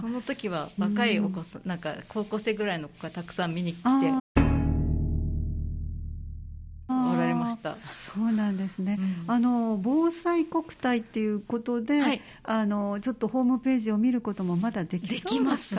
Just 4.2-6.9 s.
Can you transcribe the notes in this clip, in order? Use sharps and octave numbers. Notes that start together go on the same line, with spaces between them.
D1 D#2 C#4